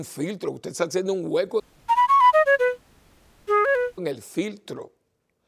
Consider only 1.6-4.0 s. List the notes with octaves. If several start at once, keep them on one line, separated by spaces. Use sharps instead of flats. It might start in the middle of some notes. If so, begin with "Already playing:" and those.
A#5
B5
C#6
B5
D#5
C#5
B4
G#4
C#5
B4